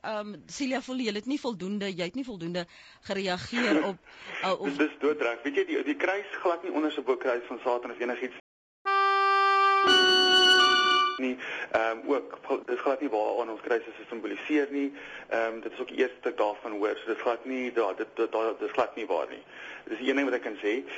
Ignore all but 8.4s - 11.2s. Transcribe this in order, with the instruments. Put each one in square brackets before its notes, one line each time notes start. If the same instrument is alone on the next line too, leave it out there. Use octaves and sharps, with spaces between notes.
[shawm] G4
[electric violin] F#4 F#6
[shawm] D6